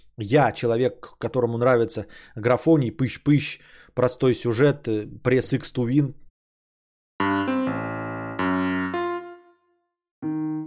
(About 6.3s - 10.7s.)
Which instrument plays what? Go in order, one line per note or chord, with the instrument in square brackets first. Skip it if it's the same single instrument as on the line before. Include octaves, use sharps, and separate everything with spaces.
[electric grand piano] G2
C4
A1
F#2
F4
[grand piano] D#3